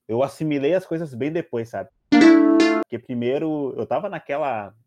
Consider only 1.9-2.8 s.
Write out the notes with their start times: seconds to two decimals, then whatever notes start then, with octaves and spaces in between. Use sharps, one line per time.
2.12 A#3 D4
2.21 A3 E4
2.60 F4